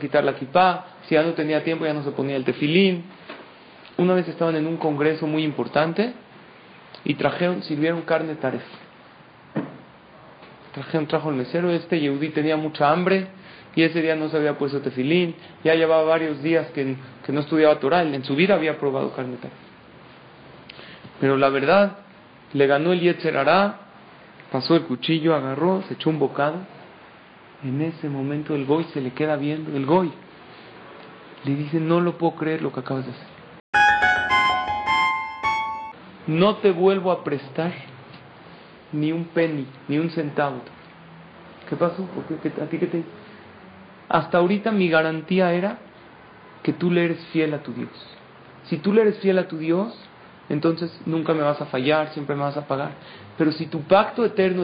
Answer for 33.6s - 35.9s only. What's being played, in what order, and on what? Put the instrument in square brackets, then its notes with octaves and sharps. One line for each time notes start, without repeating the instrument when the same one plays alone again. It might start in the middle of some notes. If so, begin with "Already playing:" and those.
[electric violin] G#5 [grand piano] F#6
[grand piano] A6
[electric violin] F#5 [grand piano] G#6
[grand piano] F#6
[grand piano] G#5 [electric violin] C6
[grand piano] F#5
G#5
[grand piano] A5 [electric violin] C6
[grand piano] A5 [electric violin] C#6